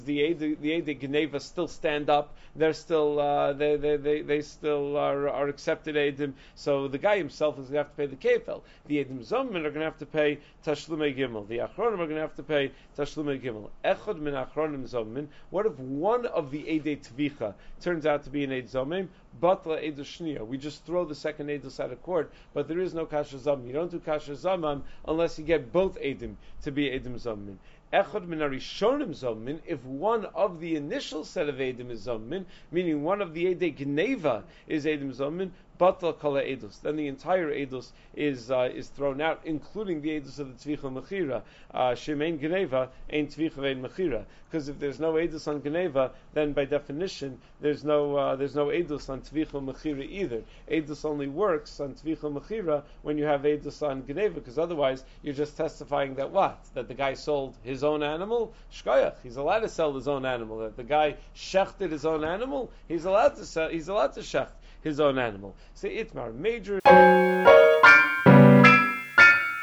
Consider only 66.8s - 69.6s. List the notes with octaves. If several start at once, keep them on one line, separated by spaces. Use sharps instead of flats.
F#3 C5 C#5 G#5
A#4 C#5 D#5
C6 F6 G6 A6 C#7 D7
C#3 G3 B3
E6 G#6 C7 D7 E7
F6 A6 C#7 D#7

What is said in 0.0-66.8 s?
the aid the aid geneva still stand up, they're still uh, they, they, they they still are, are accepted edim. So the guy himself is going to have to pay the kefel. The edim zommin are going to have to pay tashlum gimel. The achronim are going to have to pay tashlum gimel. Echad min achronim zommin. What if one of the Eidei Tvicha turns out to be an Eid Zomim? Batla Eid We just throw the second Eidus out of court, but there is no Kasha Zomim. You don't do Kasha Zomim unless you get both Eidim to be Eidim Zomim. Echad min arishonim if one of the initial set of edim is zomin, meaning one of the edei gneva is edim zomin, batal kala edus, then the entire edus is uh, is thrown out, including the edus of the tvicha mechira. Uh, gneva ain't tvicha vein mechira, because if there's no edus on gneva, then by definition there's no uh, there's no edus on tvicha mechira either. Edus only works on tvicha mechira when you have edus on gneva, because otherwise you're just testifying that what that the guy sold his his own animal, shkoyach, he's allowed to sell his own animal. That the guy shechted his own animal, he's allowed to sell, he's allowed to shecht his own animal. Say Itmar, major